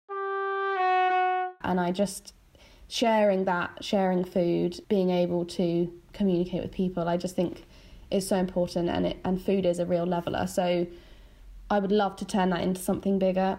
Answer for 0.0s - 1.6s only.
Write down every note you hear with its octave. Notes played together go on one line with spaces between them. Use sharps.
G4
F#4
F#4